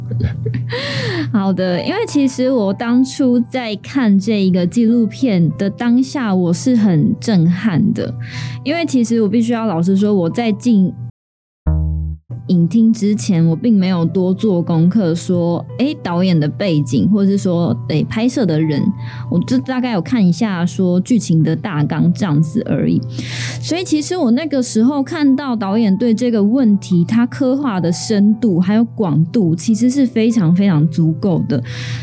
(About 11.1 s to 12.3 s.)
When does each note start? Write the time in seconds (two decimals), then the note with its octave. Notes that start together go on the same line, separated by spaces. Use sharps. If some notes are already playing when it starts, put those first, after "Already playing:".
11.67 D#2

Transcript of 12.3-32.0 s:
影厅之前，我并没有多做功课，说，诶，导演的背景，或者是说，诶，拍摄的人，我就大概有看一下，说剧情的大纲这样子而已。所以，其实我那个时候看到导演对这个问题，他刻画的深度还有广度，其实是非常非常足够的。